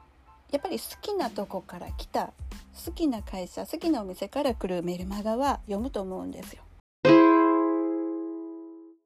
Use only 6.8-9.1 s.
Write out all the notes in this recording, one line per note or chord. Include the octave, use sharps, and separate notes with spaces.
E4 G#4 C5